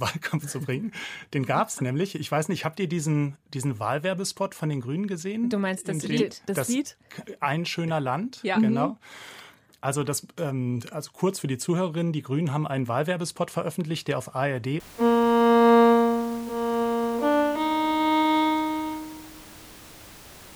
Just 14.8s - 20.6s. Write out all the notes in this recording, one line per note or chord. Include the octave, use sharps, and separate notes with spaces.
A#3
A#3
D4
D#4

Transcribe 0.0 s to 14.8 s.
Wahlkampf zu bringen. Den gab es nämlich. Ich weiß nicht, habt ihr diesen, diesen Wahlwerbespot von den Grünen gesehen? Du meinst das Lied? Das, das Lied? Ein schöner Land. Ja. Genau. Mhm. Also das, ähm, also kurz für die Zuhörerinnen, die Grünen haben einen Wahlwerbespot veröffentlicht, der auf ARD